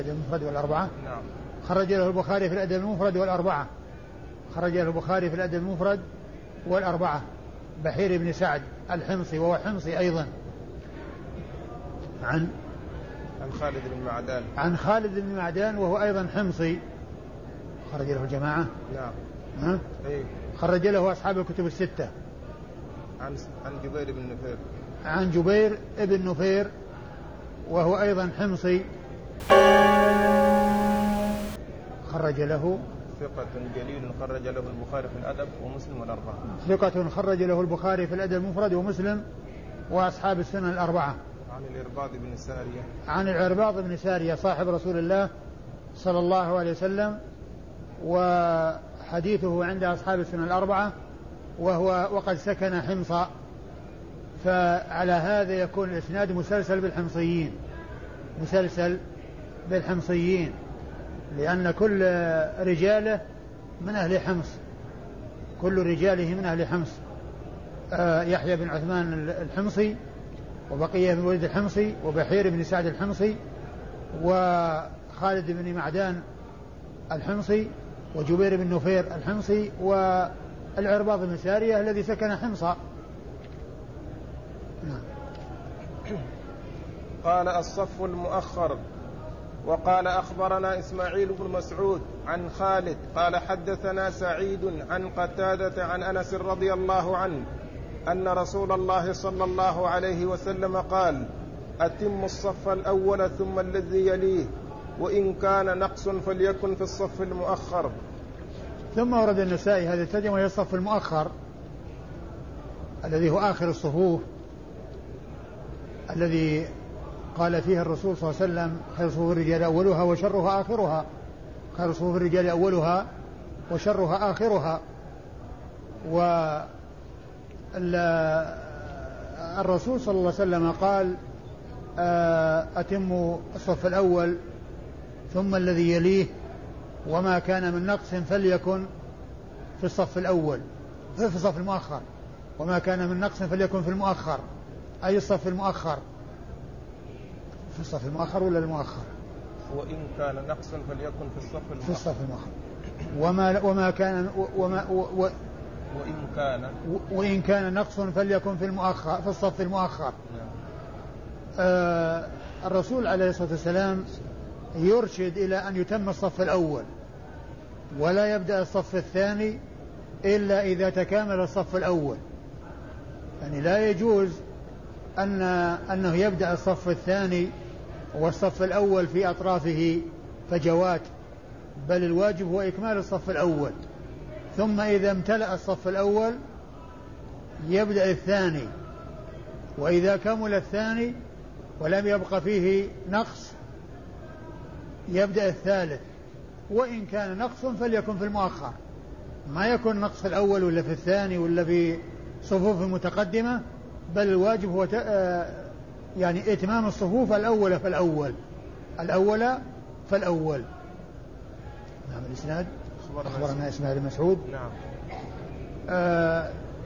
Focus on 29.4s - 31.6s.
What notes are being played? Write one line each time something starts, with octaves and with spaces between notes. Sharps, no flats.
G#3 G4 C#5 D5